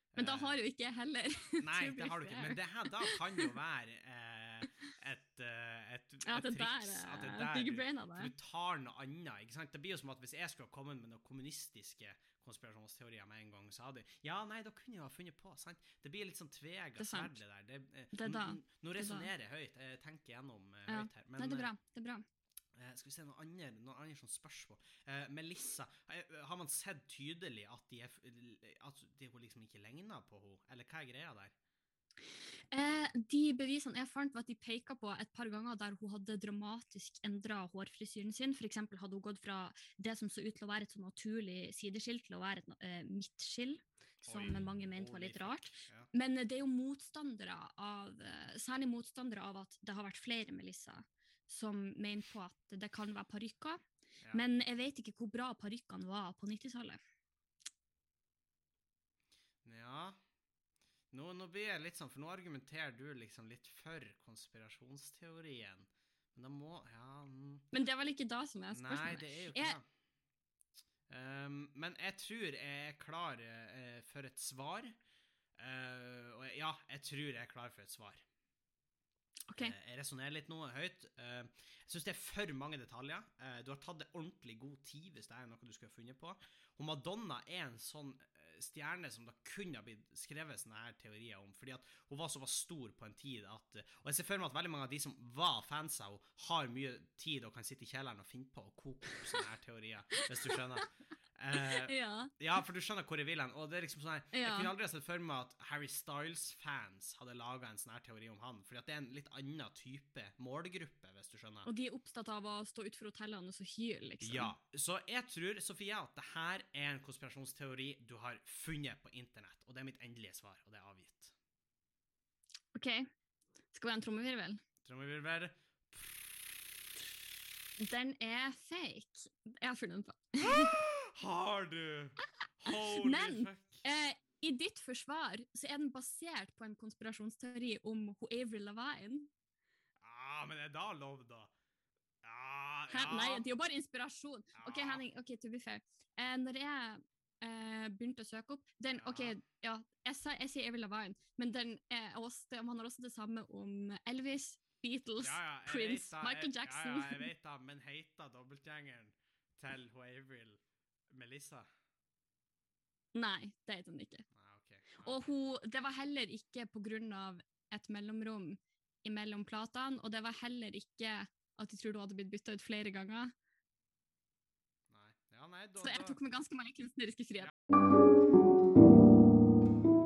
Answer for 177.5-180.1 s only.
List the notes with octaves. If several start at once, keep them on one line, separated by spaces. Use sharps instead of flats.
G2 D6
C#4 D4 G#4
F#3 C#4
E2 A2 G3 A#3 B3 D4
E4